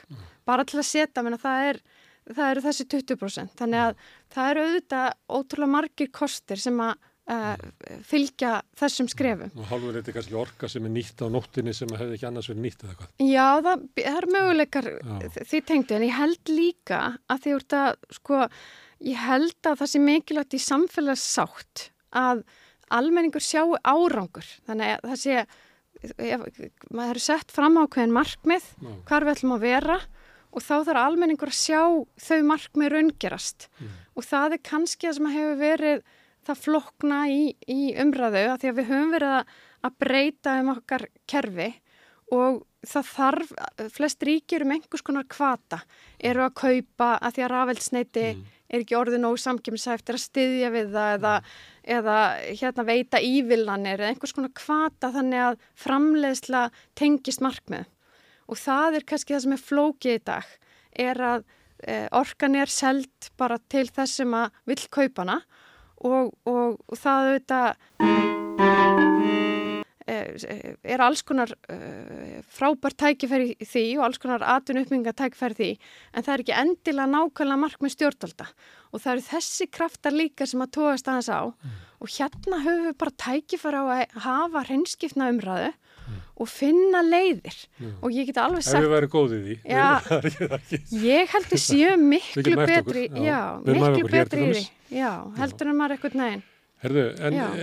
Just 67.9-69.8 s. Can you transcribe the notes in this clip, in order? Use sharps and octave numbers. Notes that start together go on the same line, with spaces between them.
G#3 E4
G3 F4
F4
D#4
G#3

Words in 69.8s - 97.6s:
e, er alls konar e, frábært tækifæri því og alls konar atun uppmynga tækifæri því en það er ekki endilega nákvæmlega markmið stjórnvalda. Og það eru þessi kraftar líka sem að tóast aðeins á. Mm. og hérna höfum við bara tækifæri á að hafa hreinskipna umræðu mm. og finna leiðir. Mm. og ég get alveg sagt Ef við væri góðið í já, Ég heldur séu miklu betri já, miklu betri í því. Heldur en maður eitthvað neginn Herðu, en já.